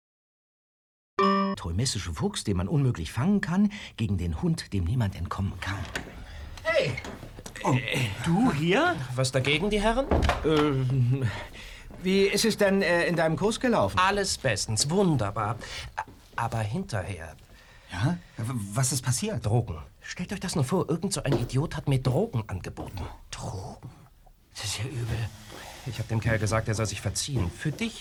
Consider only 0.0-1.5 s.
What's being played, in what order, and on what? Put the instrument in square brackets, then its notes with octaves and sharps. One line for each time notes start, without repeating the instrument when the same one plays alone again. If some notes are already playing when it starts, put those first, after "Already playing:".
[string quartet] G3 [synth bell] G4 C#6 [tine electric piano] D6